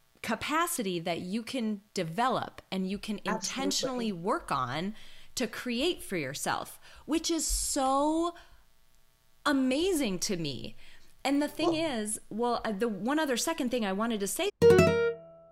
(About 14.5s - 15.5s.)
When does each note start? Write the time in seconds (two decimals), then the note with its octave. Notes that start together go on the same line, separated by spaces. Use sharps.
14.62 A#4
14.70 F#4
14.78 E5
14.87 A#4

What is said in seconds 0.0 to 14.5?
capacity that you can develop and you can intentionally Absolutely. work on to create for yourself, which is so amazing to me. And the thing well, is, well, the one other second thing I wanted to say